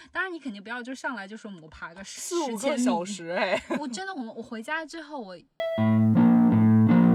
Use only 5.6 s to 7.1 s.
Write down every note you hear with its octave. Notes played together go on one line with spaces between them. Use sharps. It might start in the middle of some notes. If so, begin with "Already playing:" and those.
Already playing: E5
A2
F3 A#3 D4
A2
F3 A#3 D4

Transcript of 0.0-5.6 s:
当然，你肯定不要就上来就说我爬个四五个小时哎！我真的，我我回家之后，我